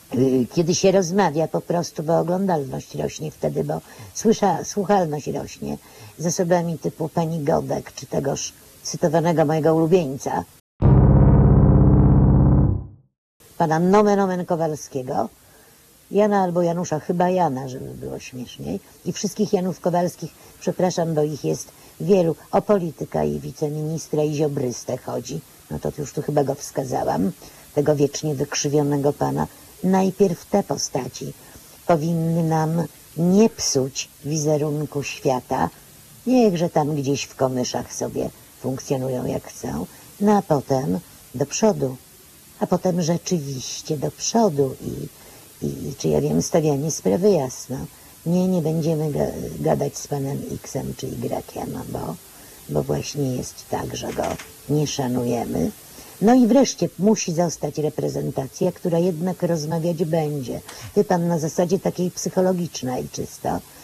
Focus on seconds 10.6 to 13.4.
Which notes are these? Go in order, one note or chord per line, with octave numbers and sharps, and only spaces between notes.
G1 C2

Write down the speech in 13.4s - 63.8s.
pana Nomen Omen Kowalskiego, Jana albo Janusza, chyba Jana, żeby było śmieszniej, i wszystkich Janów Kowalskich, przepraszam, bo ich jest wielu, o polityka i wiceministra i ziobrystę chodzi, no to już tu chyba go wskazałam, tego wiecznie wykrzywionego pana. Najpierw te postaci powinny nam nie psuć wizerunku świata, niechże tam gdzieś w komyszach sobie funkcjonują jak chcą, no a potem do przodu, a potem rzeczywiście do przodu i, i czy ja wiem, stawianie sprawy jasno. Nie, nie będziemy ga gadać z panem X-em czy Y-iem, bo, bo właśnie jest tak, że go nie szanujemy. No i wreszcie musi zostać reprezentacja, która jednak rozmawiać będzie. Wie pan, na zasadzie takiej psychologicznej czysto,